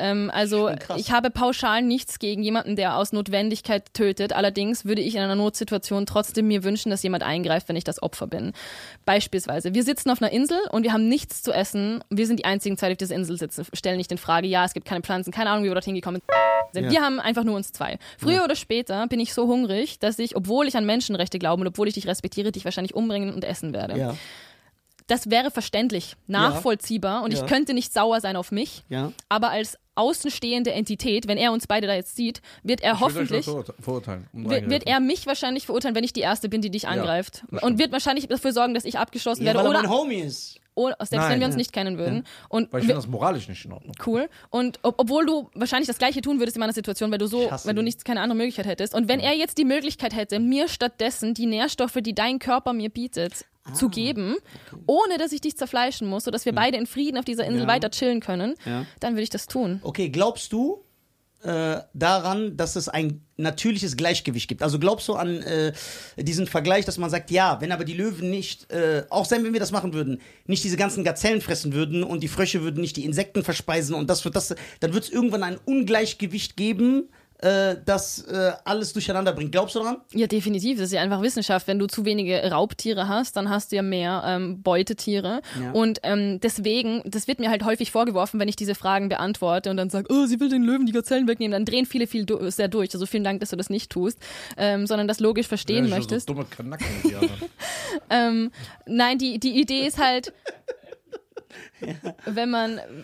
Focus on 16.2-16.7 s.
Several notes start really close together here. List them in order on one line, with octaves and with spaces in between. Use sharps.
C#5 E5 A#5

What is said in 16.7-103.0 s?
sind. Ja. Wir haben einfach nur uns zwei. Früher oder später bin ich so hungrig, dass ich, obwohl ich an Menschenrechte glaube und obwohl ich dich respektiere, dich wahrscheinlich umbringen und essen werde Ja, das wäre verständlich, nachvollziehbar und Ja. ich könnte nicht sauer sein auf mich. ja. Aber als außenstehende Entität, wenn er uns beide da jetzt sieht, wird er Ich hoffentlich, verurteilen. und wird, wird er mich wahrscheinlich verurteilen, wenn ich die Erste bin, die dich angreift. das und stimmt. wird wahrscheinlich dafür sorgen, dass ich abgeschossen ja werde. weil er Oder, mein Homie ist. oder selbst Nein, wenn wir uns ja. nicht kennen würden. Und Weil ich finde das moralisch nicht in Ordnung. cool. Und ob, obwohl du wahrscheinlich das Gleiche tun würdest in meiner Situation, weil du so, weil du nicht keine andere Möglichkeit hättest. Und wenn er jetzt die Möglichkeit hätte, mir stattdessen die Nährstoffe, die dein Körper mir bietet, Ah, zu geben, ohne dass ich dich zerfleischen muss, sodass wir beide in Frieden auf dieser Insel Ja. weiter chillen können, Ja. dann würde ich das tun. Okay, glaubst du äh, daran, dass es ein natürliches Gleichgewicht gibt? Also glaubst du an äh, diesen Vergleich, dass man sagt, ja, wenn aber die Löwen nicht, äh, auch selbst wenn wir das machen würden, nicht diese ganzen Gazellen fressen würden und die Frösche würden nicht die Insekten verspeisen und das wird das, dann wird es irgendwann ein Ungleichgewicht geben, äh, das äh, alles durcheinander bringt. Glaubst du daran? Ja, definitiv. Das ist ja einfach Wissenschaft. Wenn du zu wenige Raubtiere hast, dann hast du ja mehr ähm, Beutetiere. Ja. Und ähm, deswegen, das wird mir halt häufig vorgeworfen, wenn ich diese Fragen beantworte und dann sage, oh, sie will den Löwen die Gazellen wegnehmen, dann drehen viele viel du sehr durch. Also vielen Dank, dass du das nicht tust, ähm, sondern das logisch verstehen Ja, möchtest. So dumme Kanacken, die. Ähm, nein, die, die Idee ist halt, wenn man,